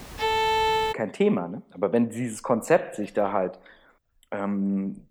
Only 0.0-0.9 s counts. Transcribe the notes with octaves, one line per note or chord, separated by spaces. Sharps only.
A4